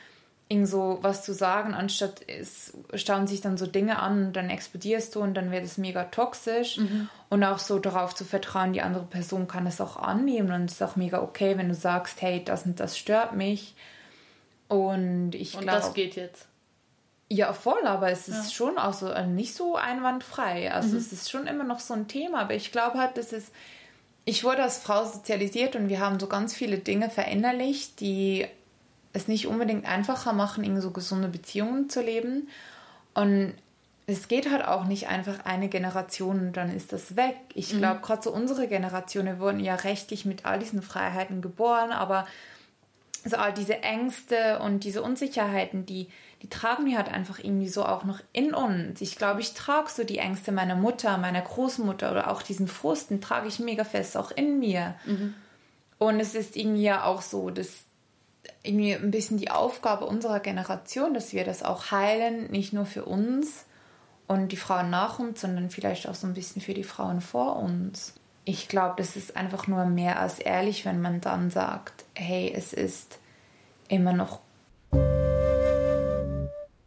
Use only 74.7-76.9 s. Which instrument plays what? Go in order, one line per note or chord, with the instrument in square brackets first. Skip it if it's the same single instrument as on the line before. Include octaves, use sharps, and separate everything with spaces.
[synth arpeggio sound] C#2 F#2 C#3 [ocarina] C5 [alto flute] D5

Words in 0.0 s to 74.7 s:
irgend so was zu sagen, anstatt es stauen sich dann so Dinge an und dann explodierst du und dann wird es mega toxisch mhm. und auch so darauf zu vertrauen, die andere Person kann es auch annehmen und es ist auch mega okay, wenn du sagst, hey, das und das stört mich und ich glaube... Und das geht jetzt? Ja, voll, aber es ist ja. schon auch so also nicht so einwandfrei. Also mhm. es ist schon immer noch so ein Thema, aber ich glaube halt, das ist ich wurde als Frau sozialisiert und wir haben so ganz viele Dinge verinnerlicht, die es nicht unbedingt einfacher machen, irgendwie so gesunde Beziehungen zu leben. Und es geht halt auch nicht einfach eine Generation und dann ist das weg. Ich glaube, mhm. gerade so unsere Generation, wir wurden ja rechtlich mit all diesen Freiheiten geboren, aber so all diese Ängste und diese Unsicherheiten, die, die tragen wir halt einfach irgendwie so auch noch in uns. Ich glaube, ich trage so die Ängste meiner Mutter, meiner Großmutter oder auch diesen Frusten trage ich mega fest auch in mir. Mhm. Und es ist irgendwie ja auch so, dass irgendwie ein bisschen die Aufgabe unserer Generation, dass wir das auch heilen, nicht nur für uns und die Frauen nach uns, sondern vielleicht auch so ein bisschen für die Frauen vor uns. Ich glaube, das ist einfach nur mehr als ehrlich, wenn man dann sagt, hey, es ist immer noch